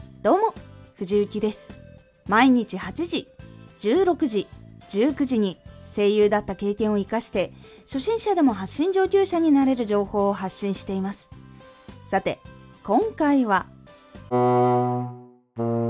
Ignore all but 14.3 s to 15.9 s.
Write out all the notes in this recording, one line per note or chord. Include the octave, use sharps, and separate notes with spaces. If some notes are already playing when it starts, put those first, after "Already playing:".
Already playing: B2
A#2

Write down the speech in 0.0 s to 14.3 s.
どうも、藤幸です。毎日8時、16時、19時に 声優だった経験を活かして、初心者でも発信上級者になれる情報を発信しています。さて、今回は、